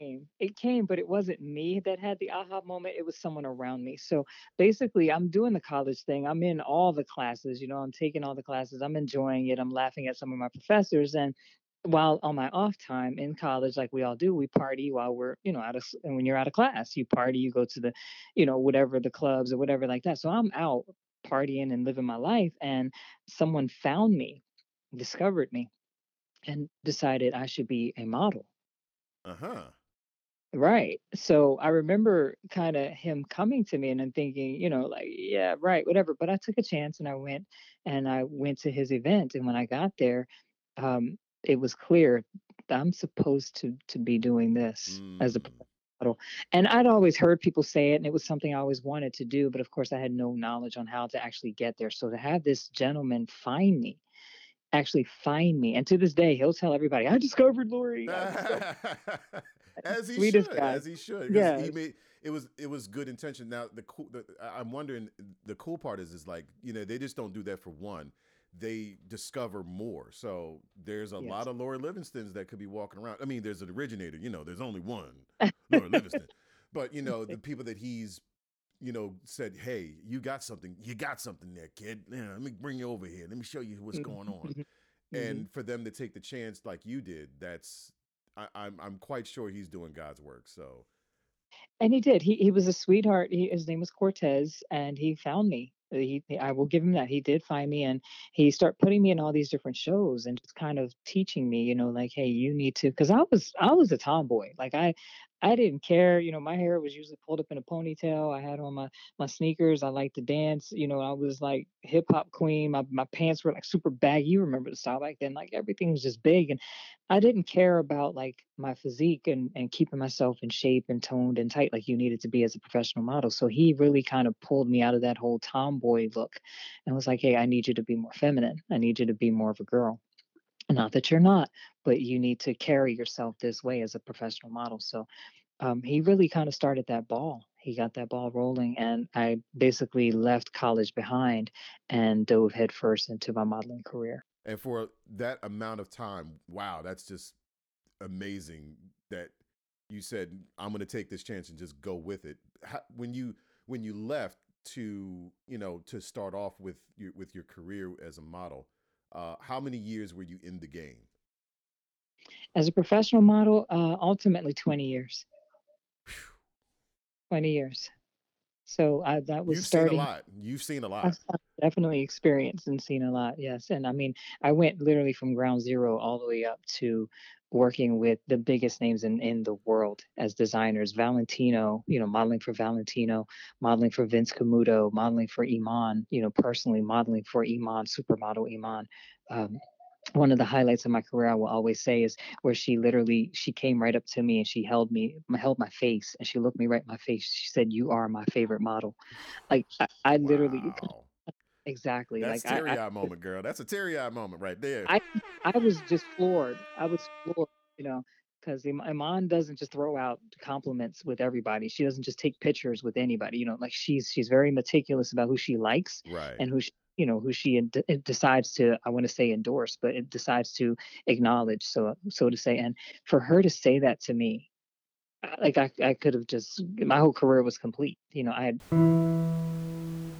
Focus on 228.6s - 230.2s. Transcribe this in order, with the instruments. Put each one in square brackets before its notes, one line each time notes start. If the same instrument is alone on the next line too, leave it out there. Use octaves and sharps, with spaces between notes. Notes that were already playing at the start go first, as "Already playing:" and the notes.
[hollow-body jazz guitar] E3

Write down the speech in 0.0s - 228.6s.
Came. It came, but it wasn't me that had the aha moment. It was someone around me. So basically, I'm doing the college thing. I'm in all the classes. You know, I'm taking all the classes. I'm enjoying it. I'm laughing at some of my professors, and while on my off time in college, like we all do, we party while we're, you know, out of, and when you're out of class, you party, you go to the, you know, whatever the clubs or whatever like that. So I'm out partying and living my life. And someone found me, discovered me, and decided I should be a model. Uh huh. Right. So I remember kind of him coming to me and I'm thinking, you know, like, yeah, right, whatever. But I took a chance and I went and I went to his event. And when I got there, um, it was clear I'm supposed to to be doing this mm. as a mm. model. And I'd always heard people say it, and it was something I always wanted to do. But of course, I had no knowledge on how to actually get there. So to have this gentleman find me actually find me. And to this day, he'll tell everybody, I discovered Lori. as he should, guy. as he should. Yeah, he made it was it was good intention. Now the cool, the, I'm wondering the cool part is is like you know they just don't do that for one. They discover more. So there's a yes. lot of Lori Livingstons that could be walking around. I mean, there's an originator. You know, there's only one Lori Livingston, but you know the people that he's you know, said, "Hey, you got something. You got something there, kid. Yeah, let me bring you over here. Let me show you what's mm-hmm. going on." Mm-hmm. And for them to take the chance like you did, that's I, I'm I'm quite sure he's doing God's work. So, and he did. He he was a sweetheart. He, his name was Cortez, and he found me. He, I will give him that. He did find me, and he started putting me in all these different shows, and just kind of teaching me, you know, like, hey, you need to, because I was I was a tomboy. Like I I didn't care. You know, my hair was usually pulled up in a ponytail. I had on my my sneakers. I liked to dance. You know, I was like hip hop queen. My my pants were like super baggy. You remember the style back then? Like everything was just big, and I didn't care about like my physique and and keeping myself in shape and toned and tight like you needed to be as a professional model. So he really kind of pulled me out of that whole tomboy look, and was like, hey, I need you to be more feminine. I need you to be more of a girl. Not that you're not, but you need to carry yourself this way as a professional model. So um, he really kind of started that ball. He got that ball rolling, and I basically left college behind and dove headfirst into my modeling career. And for that amount of time, wow, that's just amazing that you said I'm going to take this chance and just go with it. How, when you when you left to you know to start off with your with your career as a model, uh, how many years were you in the game? As a professional model, uh, ultimately 20 years. 20 years. So uh, that was You've starting. seen a lot. You've seen a lot. I've definitely experienced and seen a lot. Yes, and I mean, I went literally from ground zero all the way up to working with the biggest names in in the world as designers. Valentino, you know, modeling for Valentino, modeling for Vince Camuto, modeling for Iman. You know, personally modeling for Iman, supermodel Iman. Um, one of the highlights of my career I will always say is where she literally she came right up to me and she held me held my face and she looked me right in my face. She said, "You are my favorite model." Like I, I wow. literally exactly that's like teary eye moment, girl. That's a teary eye moment right there. I I was just floored. I was floored, you know, because Iman doesn't just throw out compliments with everybody. She doesn't just take pictures with anybody. You know, like she's she's very meticulous about who she likes right. and who she you know who she decides to i want to say endorse but it decides to acknowledge so so to say and for her to say that to me like I, I could have just my whole career was complete you know i had,